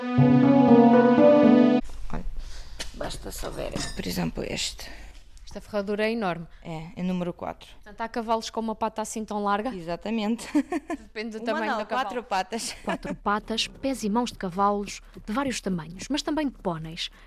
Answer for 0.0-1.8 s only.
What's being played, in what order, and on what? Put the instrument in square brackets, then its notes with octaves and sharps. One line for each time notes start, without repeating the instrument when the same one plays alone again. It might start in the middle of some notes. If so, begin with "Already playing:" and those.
Already playing: [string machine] B3
[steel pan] C#3
C#4
A#3
B4
[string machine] B3 [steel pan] D4
[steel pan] A3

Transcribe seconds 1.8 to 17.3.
Olha, basta só ver, por exemplo, este. Esta ferradura é enorme. É, é número 4. Portanto, há cavalos com uma pata assim tão larga? Exatamente. Depende do Uma tamanho não, do cavalo. quatro patas. Quatro patas, pés e mãos de cavalos de vários tamanhos, mas também de póneis.